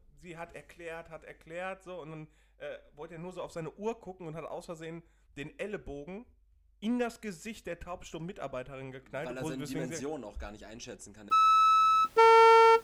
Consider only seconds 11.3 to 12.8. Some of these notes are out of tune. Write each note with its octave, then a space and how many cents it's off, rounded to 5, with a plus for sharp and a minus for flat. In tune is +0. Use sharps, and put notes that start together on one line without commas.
E6 -20
A#4 -45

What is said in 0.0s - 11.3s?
sie hat erklärt, hat erklärt, so, und dann äh, wollte er nur so auf seine Uhr gucken und hat aus Versehen den Ellenbogen in das Gesicht der taubstummen Mitarbeiterin geknallt. Weil er seine Dimension auch gar nicht einschätzen kann.